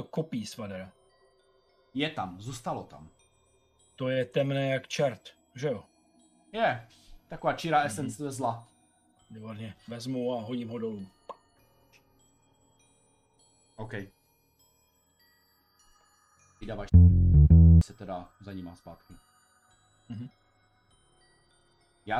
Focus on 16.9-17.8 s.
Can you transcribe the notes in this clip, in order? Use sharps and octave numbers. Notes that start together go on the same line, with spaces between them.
F2
F1
D2
E2